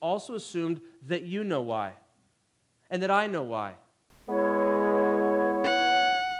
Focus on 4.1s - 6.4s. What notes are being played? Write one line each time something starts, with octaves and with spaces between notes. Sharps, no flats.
G#3 B3 E4 C#5
F#5